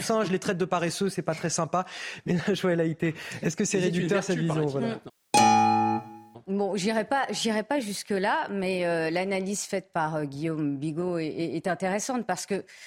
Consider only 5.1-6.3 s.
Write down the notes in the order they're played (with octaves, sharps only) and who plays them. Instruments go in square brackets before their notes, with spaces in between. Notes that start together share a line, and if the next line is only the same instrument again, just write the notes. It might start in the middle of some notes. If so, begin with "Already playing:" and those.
[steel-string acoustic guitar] A2 G#5